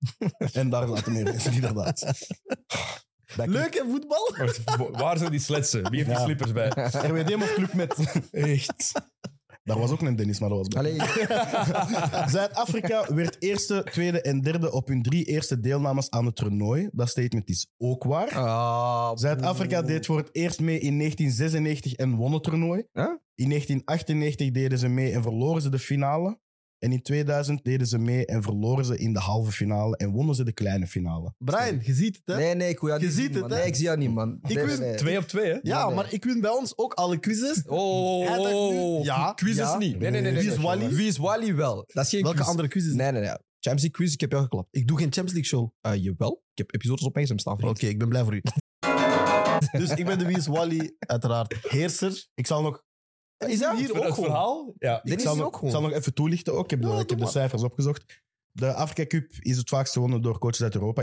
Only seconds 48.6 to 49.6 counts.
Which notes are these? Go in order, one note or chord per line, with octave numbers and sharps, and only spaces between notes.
F2 C#4 F4 B4 E5 F5
F2 B2 E4 C5 E5 A5
G2 D#3 F#3 B3 D4 F4
G3 G#3 C5 D5 F#5 G#5
B2 E3 F#3 A3 C4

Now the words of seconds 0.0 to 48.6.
en daar zaten meer mensen, inderdaad. Back in- Leuk hè, voetbal? Waar zijn die sletsen? Wie heeft die Ja. slippers bij? RWDM of Club Met. Echt. Daar was ook een Dennis, maar dat was bij. Allee, Zuid-Afrika werd eerste, tweede en derde op hun drie eerste deelnames aan het toernooi. Dat statement is ook waar. Ah, Zuid-Afrika deed voor het eerst mee in 1996 en won het toernooi. Huh? In 1998 deden ze mee en verloren ze de finale. En in 2000 deden ze mee en verloren ze in de halve finale en wonnen ze de kleine finale. Brian, je ziet het hè? Nee, nee, ik wil jou Je niet ziet zien, het, man. hè? Nee, ik zie jou niet, man. Ik Nee, win nee. Twee op twee, hè? Ja, nee. maar ik win bij ons ook alle quizzes. Oh, Hij dacht nu- Ja, quizzes ja. niet. Nee, nee, nee. nee, Wie is nee. Wally? Wie is Wally wel? Dat is geen Welke quiz. andere quizzes? Nee, nee, nee. Champions League quiz, ik heb jou geklapt. Ik doe geen Champions League show. Uh, jawel. Ik heb episodes op mijn staan, Oké, vriend. ik ben blij voor u.